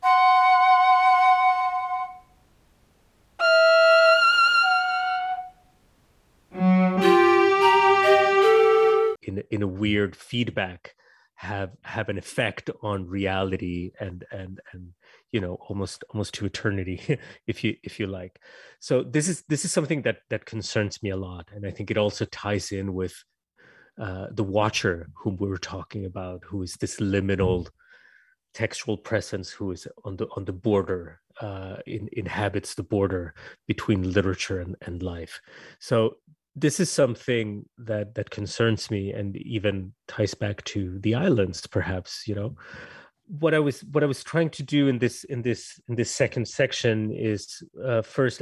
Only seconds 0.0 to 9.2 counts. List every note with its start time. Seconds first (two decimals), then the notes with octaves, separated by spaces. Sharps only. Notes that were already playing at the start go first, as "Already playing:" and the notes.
0.02 F#5 C6
3.41 E5 F6
4.64 F#5
6.55 F#3
7.02 F4 G4
7.62 A#5
8.04 D#5
8.42 A4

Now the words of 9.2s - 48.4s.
in in a weird feedback have have an effect on reality and and and you know almost almost to eternity if you if you like. So this is this is something that that concerns me a lot. And i think it also ties in with uh, the watcher whom we were talking about who is this liminal textual presence who is on the on the border uh, in, inhabits the border between literature and, and life. So this is something that that concerns me and even ties back to the islands perhaps you know? What i was what i was trying to do in this in this in this second section is uh, first